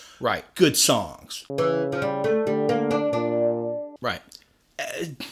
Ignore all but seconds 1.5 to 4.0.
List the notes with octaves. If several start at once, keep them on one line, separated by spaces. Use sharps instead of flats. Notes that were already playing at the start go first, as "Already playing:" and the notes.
Already playing: C#3
E3
F3
G3
A3
D3 G3
A#3
D4
A#2 D4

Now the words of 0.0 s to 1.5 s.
right. good songs.